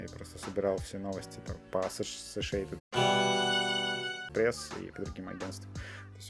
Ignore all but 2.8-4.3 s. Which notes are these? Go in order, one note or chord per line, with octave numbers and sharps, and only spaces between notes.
B2 E3 G3 F#5